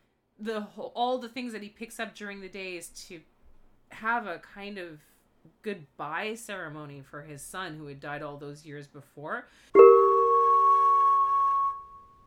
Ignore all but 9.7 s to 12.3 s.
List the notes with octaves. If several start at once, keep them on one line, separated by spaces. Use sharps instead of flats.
G4 A#4 C#6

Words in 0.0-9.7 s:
the whole, all the things that he picks up during the day is to have a kind of goodbye ceremony for his son who had died all those years before.